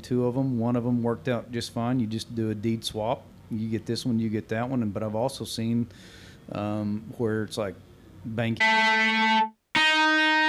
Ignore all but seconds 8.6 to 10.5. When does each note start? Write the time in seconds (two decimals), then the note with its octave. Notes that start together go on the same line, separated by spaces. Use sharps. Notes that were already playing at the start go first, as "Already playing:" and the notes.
Already playing: A3
9.76 D#4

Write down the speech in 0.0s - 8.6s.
two of them. One of them worked out just fine. You just do a deed swap. You get this one, you get that one. And but I've also seen um, where it's like bank